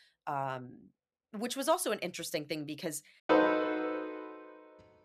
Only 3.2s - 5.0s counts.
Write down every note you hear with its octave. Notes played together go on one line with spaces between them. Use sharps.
D#4 F#4 A4 B4 C5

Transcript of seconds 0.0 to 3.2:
um which was also an interesting thing because